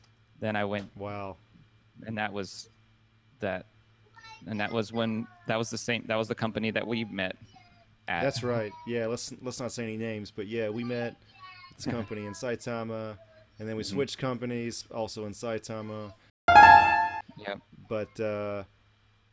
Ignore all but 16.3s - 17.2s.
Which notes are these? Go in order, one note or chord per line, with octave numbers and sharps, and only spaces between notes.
F5
G#5
A5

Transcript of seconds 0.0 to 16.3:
then I went, Wow. and that was that, and that was when that was the same. That was the company that we met at. That's right. Yeah. Let's let's not say any names, but yeah, we met this company in Saitama, and then we Mm-hmm. switched companies, also in Saitama.